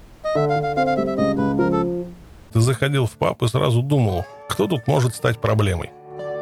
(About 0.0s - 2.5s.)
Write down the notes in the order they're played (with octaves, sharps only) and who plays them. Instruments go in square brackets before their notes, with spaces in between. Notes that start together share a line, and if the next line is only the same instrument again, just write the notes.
[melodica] D#5
[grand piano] D3 [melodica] E5
[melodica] F5
[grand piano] D3
[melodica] F5
[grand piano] C4 [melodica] F5
[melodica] F5
[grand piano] G3 [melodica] E5
[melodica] E5
[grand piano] C#2 [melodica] D#5
[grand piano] C#2 [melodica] B4
[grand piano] F3 [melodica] A#4
[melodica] A4